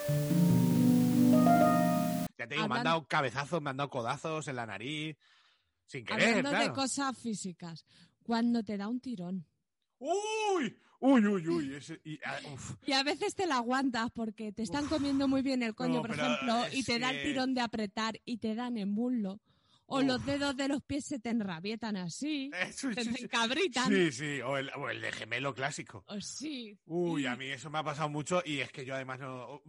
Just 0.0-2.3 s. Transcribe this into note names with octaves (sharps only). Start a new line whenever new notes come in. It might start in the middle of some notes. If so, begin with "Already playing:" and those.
Already playing: D5
D3
F3 C4 D#4
B2
B3 D4
B2
B3 D4
F3 D#5
F5
G#3 C4 D#4
D#5
F3
G#3 C4 D#4